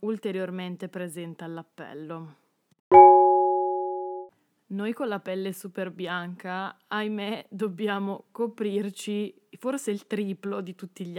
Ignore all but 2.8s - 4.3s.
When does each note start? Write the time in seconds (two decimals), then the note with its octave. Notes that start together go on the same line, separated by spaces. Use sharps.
2.92 F#4 C#5 G#5